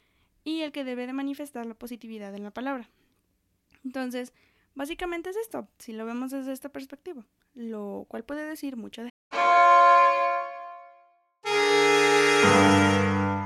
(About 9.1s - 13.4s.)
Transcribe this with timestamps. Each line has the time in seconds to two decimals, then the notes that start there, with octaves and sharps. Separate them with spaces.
9.32 F4 C#5
11.46 D3 G#4 A#4
12.43 G2 B4 D#6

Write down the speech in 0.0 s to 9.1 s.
y el que debe de manifestar la positividad en la palabra. Entonces, básicamente es esto, si lo vemos desde esta perspectiva, lo cual puede decir mucho de